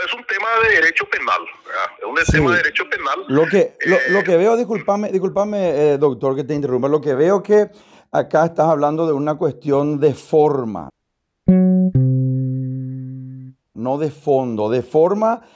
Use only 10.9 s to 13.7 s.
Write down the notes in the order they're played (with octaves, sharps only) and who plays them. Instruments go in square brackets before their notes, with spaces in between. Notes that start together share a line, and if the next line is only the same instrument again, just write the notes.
[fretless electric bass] F#3
C3